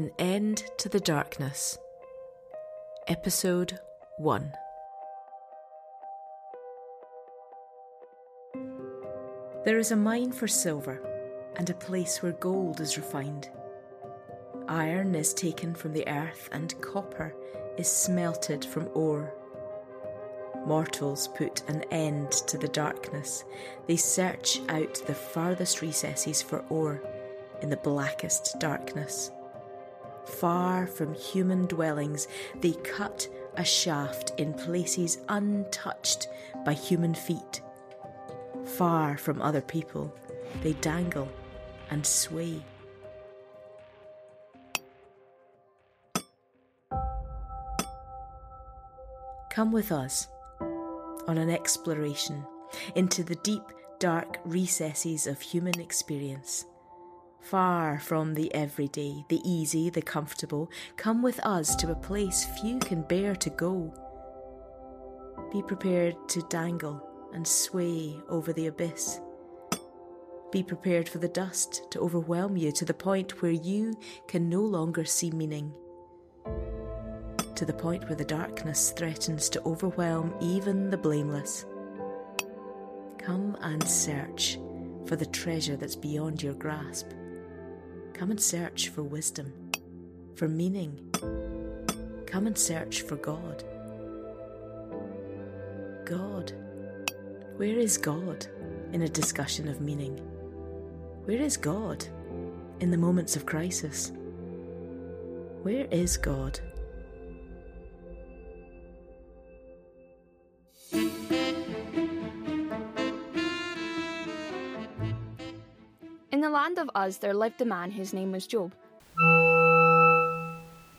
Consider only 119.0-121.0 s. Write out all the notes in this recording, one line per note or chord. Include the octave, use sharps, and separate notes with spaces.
E3 E6